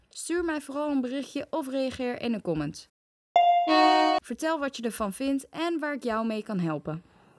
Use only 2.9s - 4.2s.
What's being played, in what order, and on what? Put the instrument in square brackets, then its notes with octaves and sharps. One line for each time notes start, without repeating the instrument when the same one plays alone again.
[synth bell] F5
[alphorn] D#4 [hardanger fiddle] F#4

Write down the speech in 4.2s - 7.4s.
Vertel wat je ervan vindt en waar ik jou mee kan helpen.